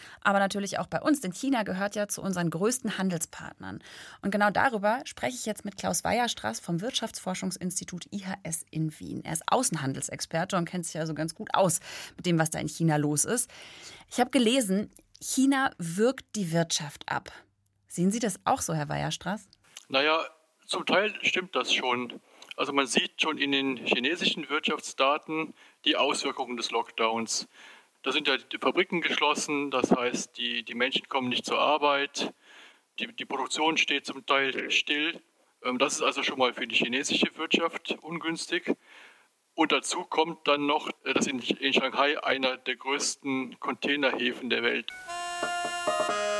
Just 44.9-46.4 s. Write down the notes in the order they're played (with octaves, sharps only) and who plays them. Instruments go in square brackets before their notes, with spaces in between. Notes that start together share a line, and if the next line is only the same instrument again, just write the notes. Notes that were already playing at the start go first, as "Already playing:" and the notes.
Already playing: [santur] F#5
[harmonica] F4
[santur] F5
F5
D#5
D#5
[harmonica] G#3 [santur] F5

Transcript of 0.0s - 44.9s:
aber natürlich auch bei uns, denn China gehört ja zu unseren größten Handelspartnern. Und genau darüber spreche ich jetzt mit Klaus Weierstraß vom Wirtschaftsforschungsinstitut IHS in Wien. Er ist Außenhandelsexperte und kennt sich also ganz gut aus mit dem, was da in China los ist. Ich habe gelesen, China wirkt die Wirtschaft ab. Sehen Sie das auch so, Herr Weierstraß? Naja, zum Teil stimmt das schon. Also man sieht schon in den chinesischen Wirtschaftsdaten die Auswirkungen des Lockdowns. Da sind ja die Fabriken geschlossen, das heißt, die, die Menschen kommen nicht zur Arbeit, die, die Produktion steht zum Teil still. Ähm, das ist also schon mal für die chinesische Wirtschaft ungünstig. Und dazu kommt dann noch, äh, dass in, Shanghai einer der größten Containerhäfen der Welt